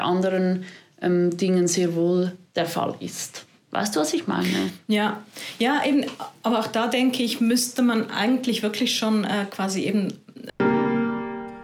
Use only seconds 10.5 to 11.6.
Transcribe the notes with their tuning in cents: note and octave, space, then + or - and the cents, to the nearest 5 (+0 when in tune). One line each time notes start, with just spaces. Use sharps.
G3 +0 A#3 +0